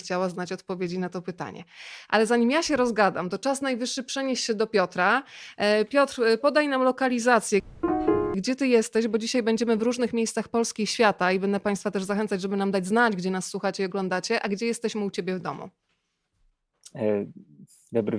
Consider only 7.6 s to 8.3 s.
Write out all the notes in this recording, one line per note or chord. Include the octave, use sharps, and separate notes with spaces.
F4
D#4 F#4
F4 G#4